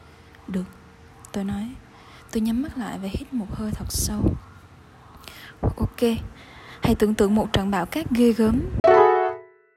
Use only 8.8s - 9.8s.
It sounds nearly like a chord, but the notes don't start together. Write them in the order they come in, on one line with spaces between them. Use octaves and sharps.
E5 F#4 A4 B5 G#4